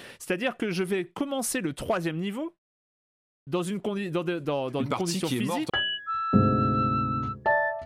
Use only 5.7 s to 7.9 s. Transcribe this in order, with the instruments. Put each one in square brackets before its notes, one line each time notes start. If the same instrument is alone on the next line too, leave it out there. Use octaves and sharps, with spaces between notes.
[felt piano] G#6 [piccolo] F#7
[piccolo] E6
[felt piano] D2 G#2 C3
[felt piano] D5 E5 A5 [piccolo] A6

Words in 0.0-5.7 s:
C'est-à-dire que je vais commencer le troisième niveau dans une, condi- dans, de- dans, dans une une, partie condition qui est physique morte